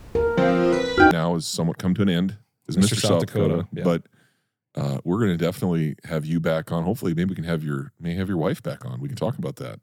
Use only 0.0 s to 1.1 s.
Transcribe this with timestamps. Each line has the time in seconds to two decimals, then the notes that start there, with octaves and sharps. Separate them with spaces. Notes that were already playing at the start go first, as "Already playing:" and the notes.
0.15 A#4
0.37 F3 C4
0.72 B4
0.98 D4 D#4 F#4 G5 F6